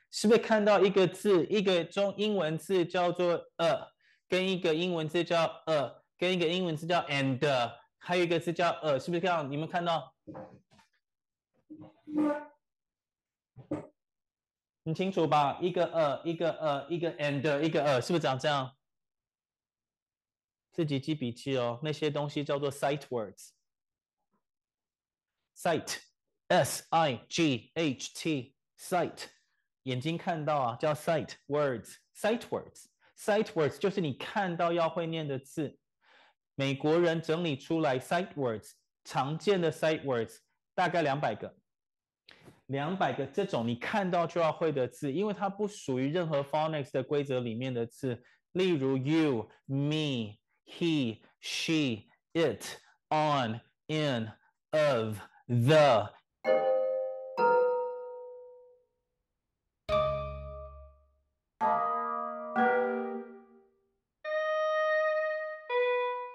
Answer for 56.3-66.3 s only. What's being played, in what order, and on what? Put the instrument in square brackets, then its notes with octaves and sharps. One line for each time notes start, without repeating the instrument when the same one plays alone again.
[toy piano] A4 C5 D#5 G5
A4 B4 F#5 A#5
[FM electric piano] C#2 [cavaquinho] D#5 D6
[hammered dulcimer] A#3 D#5 B5 [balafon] A5
[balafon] A#3 B4 [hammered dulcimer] G4 A#4
[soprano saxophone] D#5
B4